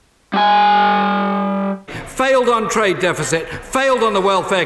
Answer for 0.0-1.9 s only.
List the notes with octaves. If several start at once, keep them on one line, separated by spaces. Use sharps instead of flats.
G3 G#5